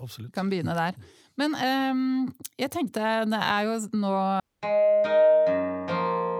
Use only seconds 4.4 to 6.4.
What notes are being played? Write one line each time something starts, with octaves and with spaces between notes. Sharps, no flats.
G#3
D#4 A#4 D#5
F#2
F3 A#3 F4